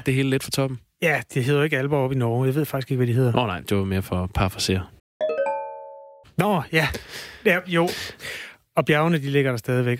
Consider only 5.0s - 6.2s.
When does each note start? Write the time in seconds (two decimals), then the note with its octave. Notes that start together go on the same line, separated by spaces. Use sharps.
5.21 D#5
5.29 A#4
5.38 C#5
5.46 A5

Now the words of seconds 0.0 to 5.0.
det hele lidt fra toppen. Ja, det hedder jo ikke Alber op i Norge. Jeg ved faktisk ikke, hvad de hedder. Oh, nej, det var mere for parafrasere.